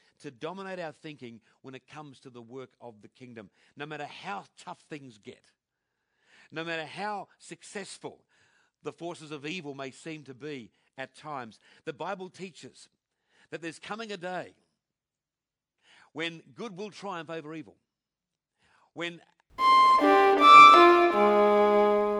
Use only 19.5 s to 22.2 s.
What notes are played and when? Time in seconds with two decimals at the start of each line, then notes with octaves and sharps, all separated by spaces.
19.61 C6
20.00 D4 G4
20.40 D6 E6
20.77 F4
21.14 G#3